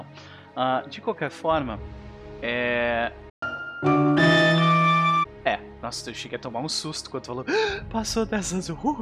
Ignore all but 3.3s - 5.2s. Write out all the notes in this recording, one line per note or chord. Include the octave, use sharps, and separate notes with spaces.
F6
D3 F#4 D6
E3 D#5 A6
D6